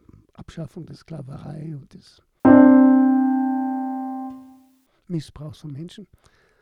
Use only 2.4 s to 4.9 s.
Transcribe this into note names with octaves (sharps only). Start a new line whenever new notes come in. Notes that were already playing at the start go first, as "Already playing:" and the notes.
C4 D4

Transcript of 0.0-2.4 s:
Abschaffung der Sklaverei und des